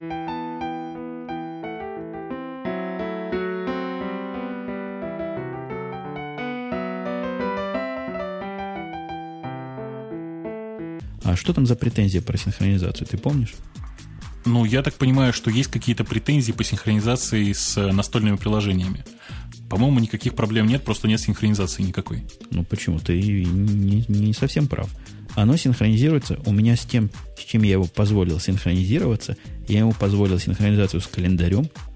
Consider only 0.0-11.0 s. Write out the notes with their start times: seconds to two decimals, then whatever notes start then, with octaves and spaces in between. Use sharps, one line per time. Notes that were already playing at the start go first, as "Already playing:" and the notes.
Already playing: E3
0.10 G5
0.27 B3 A5
0.61 E3 G5
0.95 B3
1.29 E3 G5
1.63 A3 F#5
1.80 G4
1.96 E3
2.13 G4
2.30 C4
2.65 F#3 E4
2.99 A3 E4
3.32 F#3 F#4
3.67 C4
4.01 G3
4.34 B3
4.68 G3
5.02 E3 E4
5.19 E4
5.36 C3 F#4
5.53 G4
5.70 F#3 A4
5.92 G5
6.05 D3
6.16 F#5
6.38 B3 F#5
6.72 F#3 E5
7.05 B3 D5
7.23 C5
7.39 G3 B4
7.57 D5
7.74 C4 E5
7.96 E5
8.08 F#3
8.14 E5
8.19 D5
8.41 G3 G5
8.58 G5
8.75 E3 F#5
8.93 G5
9.09 E3 G5
9.43 C3 G5
9.78 A3
10.11 E3
10.45 A3
10.79 E3